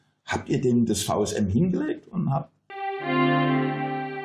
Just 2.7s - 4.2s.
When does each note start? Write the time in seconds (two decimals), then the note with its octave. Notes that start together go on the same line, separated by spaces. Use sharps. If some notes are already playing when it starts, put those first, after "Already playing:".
Already playing: G4
3.02 D3 A3 C4 F4
3.49 G4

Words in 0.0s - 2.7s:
habt ihr dem das VSM hingelegt und habt